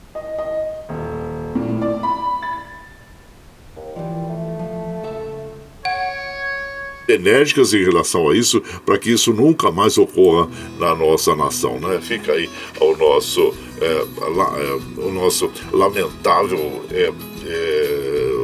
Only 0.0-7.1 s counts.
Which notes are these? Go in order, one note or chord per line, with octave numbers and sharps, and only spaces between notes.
D#5
D#5
D#1
A#2
A2
D5
B5
A6
D#2
E3 F3 G3
A3
F3
C#2 A4 E5
C#5 F#5